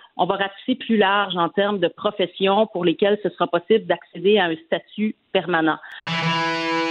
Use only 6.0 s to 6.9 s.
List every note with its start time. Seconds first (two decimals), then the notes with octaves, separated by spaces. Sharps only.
6.08 E3
6.23 E3